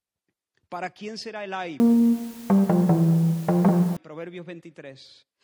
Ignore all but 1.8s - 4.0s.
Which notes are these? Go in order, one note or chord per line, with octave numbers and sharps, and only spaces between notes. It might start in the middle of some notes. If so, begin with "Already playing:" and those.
Already playing: A#3
G3
F3
E3
F3
G3
F3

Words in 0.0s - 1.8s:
¿Para quién será el ay?